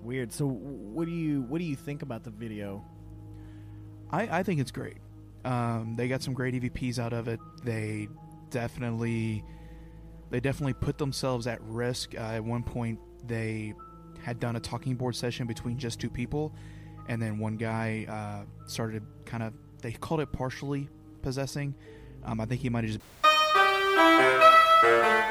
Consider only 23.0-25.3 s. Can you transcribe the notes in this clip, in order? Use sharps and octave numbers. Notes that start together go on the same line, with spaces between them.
D#5
G4
E4
C3
E5
A#2
A3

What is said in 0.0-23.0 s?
weird. So what do you what do you think about the video? I, I think it's great. Um, they got some great EVPs out of it. They definitely they definitely put themselves at risk. Uh, at one point, they had done a talking board session between just two people, and then one guy uh, started kind of they called it partially possessing. Um, I think he might have just